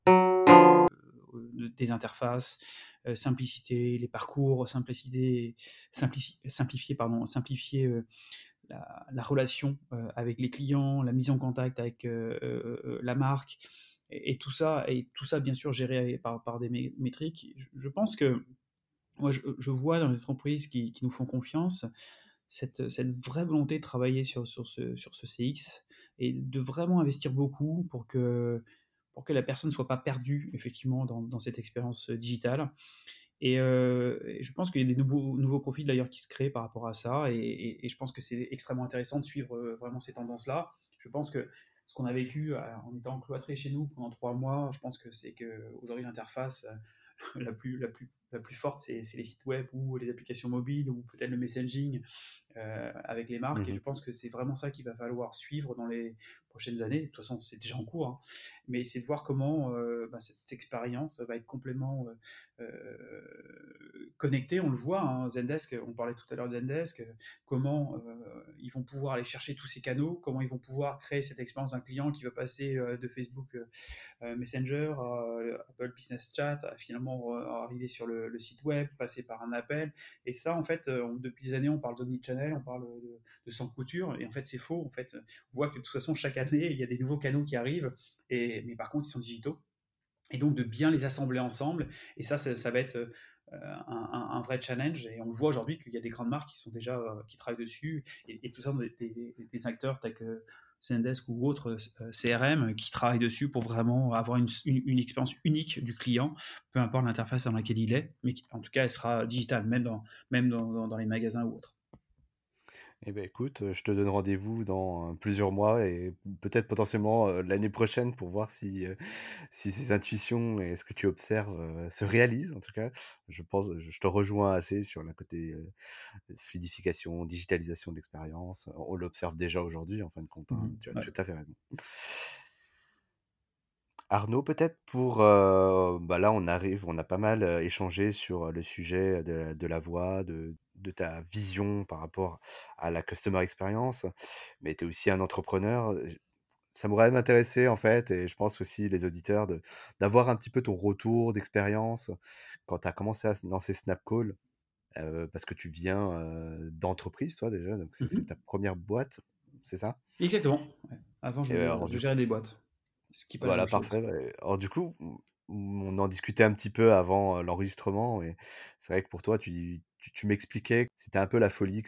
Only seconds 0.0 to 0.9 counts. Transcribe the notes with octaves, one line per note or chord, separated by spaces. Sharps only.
F#3
D3 F3 B3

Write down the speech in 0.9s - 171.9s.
des interfaces, simplicité les parcours, simplicité, simplifier, pardon, simplifier la, relation avec les clients, la mise en contact avec la marque, et, tout ça, et tout ça bien sûr géré par des métriques. Je, pense que moi, je, vois dans les entreprises qui, nous font confiance cette, cette, vraie volonté de travailler sur, sur, ce, sur ce CX et de vraiment investir beaucoup pour que, pour que la personne ne soit pas perdue effectivement dans, cette expérience digitale. Et, euh, je pense qu'il y a des nouveaux, nouveaux profils d'ailleurs qui se créent par rapport à ça. Et, et je pense que c'est extrêmement intéressant de suivre euh, vraiment ces tendances-là. Je pense que ce qu'on a vécu euh, en étant cloîtré chez nous pendant trois mois, je pense que c'est qu'aujourd'hui l'interface la plus, la plus la plus forte, c'est les sites web ou les applications mobiles ou peut-être le messaging euh, avec les marques. Et mhm. je pense que c'est vraiment ça qu'il va falloir suivre dans les prochaines années. De toute façon, c'est déjà en cours. Hein. Mais c'est de voir comment euh, bah, cette expérience va être complètement euh, connectée. On le voit, hein, Zendesk, on parlait tout à l'heure de Zendesk, comment ils vont pouvoir aller chercher tous ces canaux, comment ils vont pouvoir créer cette expérience d'un client qui va passer de Facebook Messenger à Apple Business Chat à finalement arriver sur le le, site web, passer par un appel. Et ça, en fait, euh, depuis des années, on parle d'omnichannel, on parle de, sans couture, et en fait, c'est faux. En fait, on voit que de toute façon, chaque année, il y a des nouveaux canaux qui arrivent, et, mais par contre, ils sont digitaux. Et donc, de bien les assembler ensemble. Et ça, ça, va être euh, un, vrai challenge. Et on voit aujourd'hui qu'il y a des grandes marques qui sont déjà euh, qui travaillent dessus, et, tout ça, des, des acteurs tels que Zendesk ou autres euh, CRM qui travaillent dessus pour vraiment avoir une, expérience unique du client, peu importe l'interface dans laquelle il est, mais en tout cas, elle sera digitale, même dans, même dans les magasins ou autres. Eh ben écoute, je te donne rendez-vous dans plusieurs mois et peut-être potentiellement l'année prochaine pour voir si, si ces intuitions et ce que tu observes se réalisent. En tout cas, je pense, je te rejoins assez sur la côté fluidification, digitalisation de l'expérience. On l'observe déjà aujourd'hui, en fin de compte. Hein, mmh tu as tout à fait raison. Arnaud, peut-être pour, bah là, on arrive, on a pas mal échangé sur le sujet de, de la voix, de, de ta vision par rapport à la customer experience, mais tu es aussi un entrepreneur. Ça m'aurait m'intéresser en fait, et je pense aussi les auditeurs, d'avoir un petit peu ton retour d'expérience quand tu as commencé à lancer Snapcall, euh, parce que tu viens euh, d'entreprise, toi déjà, donc c'est mmh ta première boîte, c'est ça? Exactement. Avant, je, je gérais des boîtes. Ce qui voilà, parfait. Alors du coup, on en discutait un petit peu avant euh, l'enregistrement, et c'est vrai que pour toi, tu, tu, m'expliquais que c'était un peu la folie, que